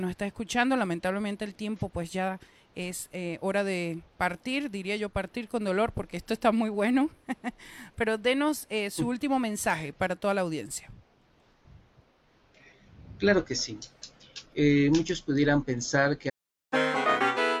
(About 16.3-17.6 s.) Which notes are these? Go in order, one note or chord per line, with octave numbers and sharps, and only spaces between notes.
D#3 C4
C#3 G#3 A3 B3 C4
G#2 C#3 A3 B3 F4 D#5
B2 C#4 G4
B3 E4 G#4 A4 B4